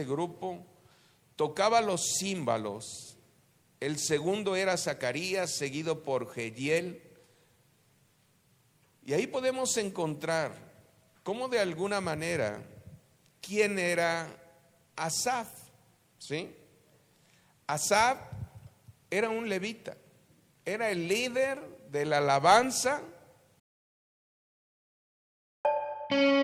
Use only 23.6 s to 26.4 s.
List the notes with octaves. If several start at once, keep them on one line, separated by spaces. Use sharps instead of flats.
D5 A5
C#4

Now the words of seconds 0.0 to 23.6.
grupo, tocaba los címbalos. El segundo era Zacarías, seguido por Jehiel. Y ahí podemos encontrar cómo de alguna manera quién era Asaf. ¿Sí? Asaf era un levita, era el líder de la alabanza.